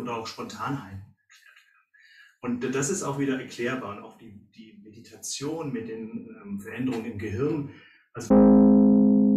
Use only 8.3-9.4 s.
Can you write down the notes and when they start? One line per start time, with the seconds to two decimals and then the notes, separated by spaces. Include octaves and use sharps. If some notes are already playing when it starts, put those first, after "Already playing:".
Already playing: G#3 C4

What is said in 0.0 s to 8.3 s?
oder auch Spontanheiten erklärt werden. Und das ist auch wieder erklärbar und auch die, die Meditation mit den ähm, Veränderungen im Gehirn, also